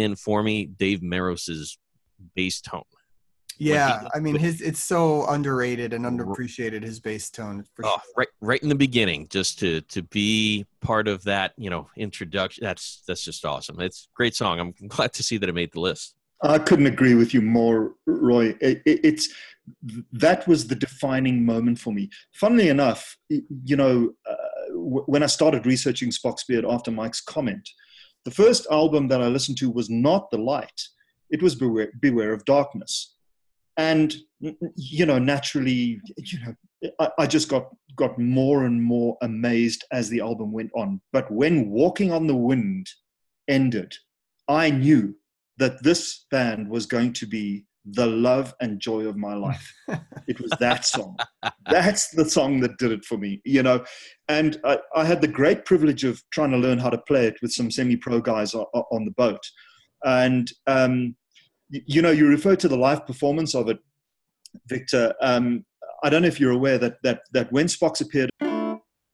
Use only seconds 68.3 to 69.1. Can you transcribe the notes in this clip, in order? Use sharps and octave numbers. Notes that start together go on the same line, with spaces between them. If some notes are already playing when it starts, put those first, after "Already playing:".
A3 D4 E4 F4